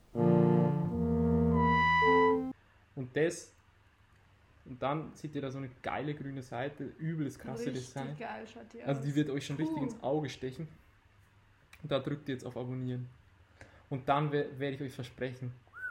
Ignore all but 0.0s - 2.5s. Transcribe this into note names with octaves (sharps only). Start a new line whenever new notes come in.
A#2 D3 F3
E2 A#3
B5
C4 A4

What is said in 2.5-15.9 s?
und das und dann seht ihr da so eine geile grüne Seite, übles krasse Richtig Design. geil schaut die Also die wird euch schon richtig Puh. ins Auge stechen. Und da drückt ihr jetzt auf Abonnieren. Und dann wer- werde ich euch versprechen,